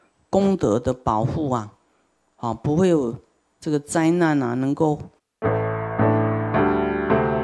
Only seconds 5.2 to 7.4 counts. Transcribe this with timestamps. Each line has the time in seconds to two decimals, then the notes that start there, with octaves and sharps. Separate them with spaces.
5.42 A1 A2 A3
5.99 A1 A2 A3 D4
6.54 D2 D3 G3
7.10 D2 C3 A3 C4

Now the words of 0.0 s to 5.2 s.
功德的保护啊！啊，不会有这个灾难啊，能够